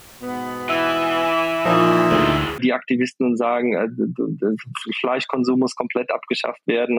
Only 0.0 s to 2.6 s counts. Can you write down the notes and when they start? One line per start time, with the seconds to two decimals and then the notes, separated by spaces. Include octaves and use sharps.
0.22 G#2 B2 B3
0.69 E3 E5
1.65 A#2 F3 D#4
2.11 D2 E3 G#3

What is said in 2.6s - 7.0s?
die Aktivisten und sagen, äh, Fleischkonsum muss komplett abgeschafft werden